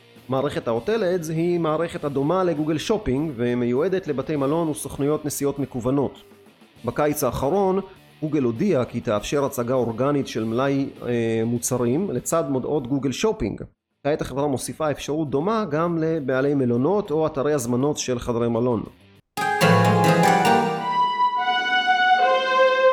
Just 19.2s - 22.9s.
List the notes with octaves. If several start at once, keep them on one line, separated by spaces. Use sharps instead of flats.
G#4 G5
A2 E3 F3 C#5
G#3
E3 F3 G#4
G3 D5 F#5
A#3 G4
B5
F#5
C5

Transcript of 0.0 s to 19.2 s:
מערכת ה Hotel Ads היא מערכת הדומה לגוגל שופינג ומיועדת לבתי מלון וסוכנויות נסיעות מקוונות. בקיץ האחרון גוגל הודיע כי תאפשר הצגה אורגנית של מלאי אה, מוצרים לצד מודעות גוגל שופינג. כעת החברה מוסיפה אפשרות דומה גם לבעלי מלונות או אתרי הזמנות של חדרי מלון.